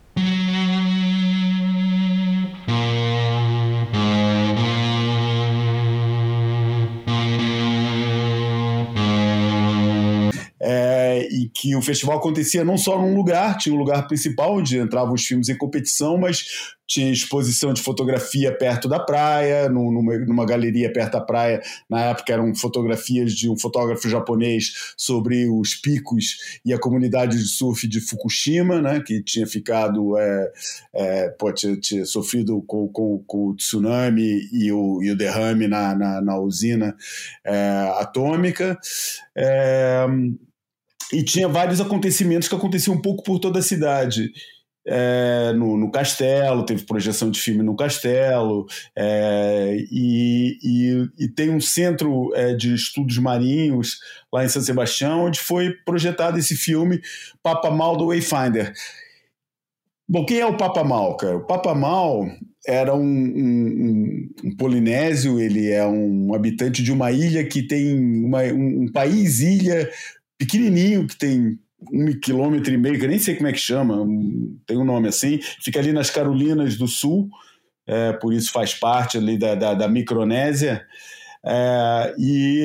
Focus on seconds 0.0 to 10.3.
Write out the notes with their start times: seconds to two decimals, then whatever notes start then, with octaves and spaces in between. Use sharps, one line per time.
0.17 F#3
2.68 A#2
3.93 G#2
4.56 A#2
7.07 A#2
7.39 A#2
8.96 G#2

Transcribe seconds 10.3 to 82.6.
é, e que o festival acontecia não só num lugar, tinha um lugar principal onde entravam os filmes em competição, mas tinha exposição de fotografia perto da praia, numa, numa galeria perto da praia. Na época eram fotografias de um fotógrafo japonês sobre os picos e a comunidade de surf de Fukushima, né, que tinha ficado, é, é, pô, tinha, tinha, sofrido com, com, com, o tsunami e o, e o derrame na, na, na usina é, atômica. É, e tinha vários acontecimentos que aconteciam um pouco por toda a cidade é, no, no, Castelo, teve projeção de filme no Castelo, é, e, e, e, tem um centro é, de estudos marinhos lá em São Sebastião, onde foi projetado esse filme Papa Mal do Wayfinder. Bom, quem é o Papa Mal, cara? O Papa Mal era um, um, um, polinésio, ele é um habitante de uma ilha que tem uma, um, um país-ilha pequenininho, que tem um quilômetro e meio, que nem sei como é que chama, tem um nome assim, fica ali nas Carolinas do Sul, é, por isso faz parte ali da, da, da Micronésia. É, e